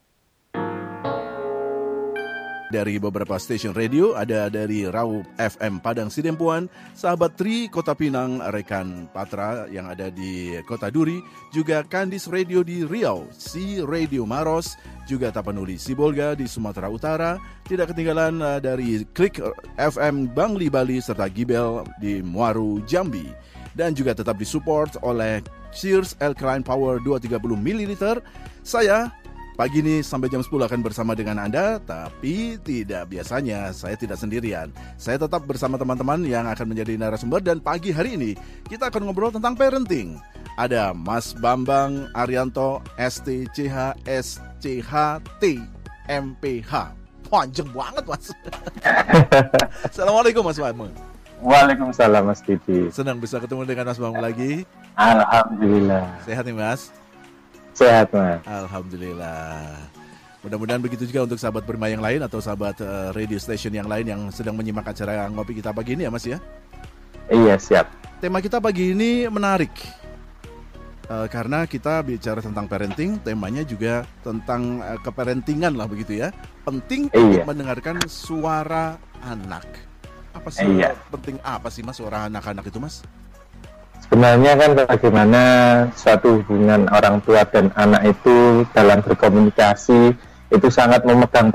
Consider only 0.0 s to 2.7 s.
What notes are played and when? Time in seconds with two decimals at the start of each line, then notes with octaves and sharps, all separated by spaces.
0.54 G#2 F3 F#3 A#3
1.04 B1 A#3 C#4
1.35 G#4
2.16 G5 G6